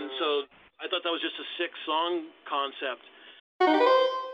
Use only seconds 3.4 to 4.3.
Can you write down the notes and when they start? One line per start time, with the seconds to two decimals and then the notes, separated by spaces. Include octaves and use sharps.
3.61 F#4
3.67 D#4
3.73 G4
3.80 B4
3.86 C5